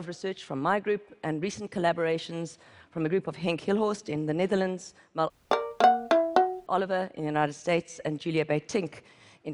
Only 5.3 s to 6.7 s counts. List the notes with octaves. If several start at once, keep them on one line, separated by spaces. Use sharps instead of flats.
A#4 D5
A#3 F#5
E4
F#4